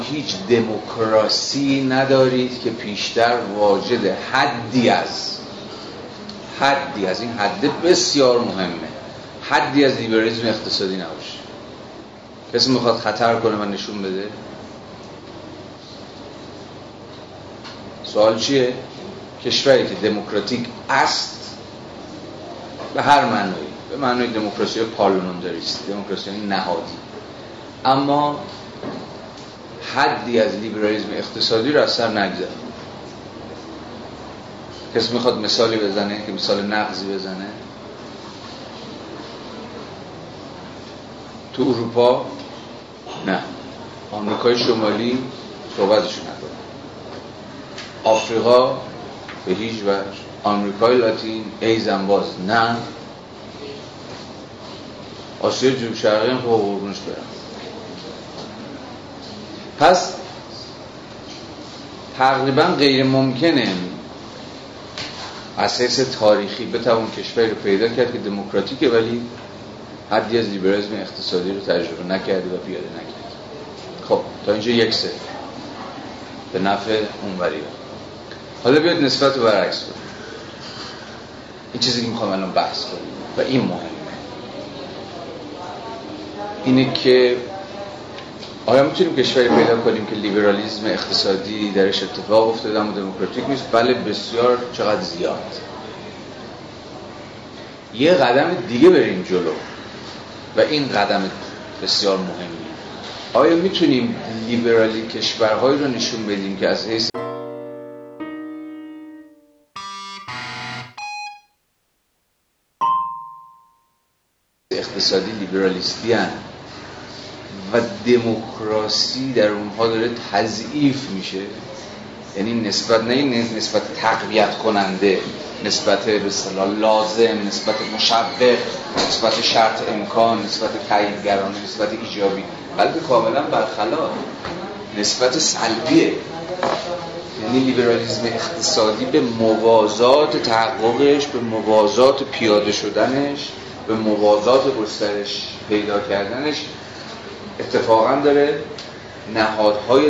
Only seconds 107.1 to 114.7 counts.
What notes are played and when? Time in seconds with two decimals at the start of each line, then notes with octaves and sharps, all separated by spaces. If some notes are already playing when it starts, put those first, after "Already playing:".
107.14 B2 D4 A#4 E5 C6
108.20 D#4
109.76 G3
110.28 B2 A#3
110.98 G#5
112.81 A#5 C6